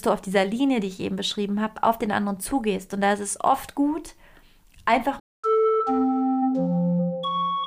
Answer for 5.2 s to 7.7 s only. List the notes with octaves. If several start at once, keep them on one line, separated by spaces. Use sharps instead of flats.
A4
C4
F3
C#6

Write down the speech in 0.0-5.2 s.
du auf dieser Linie, die ich eben beschrieben habe, auf den anderen zugehst. Und da ist es oft gut, einfach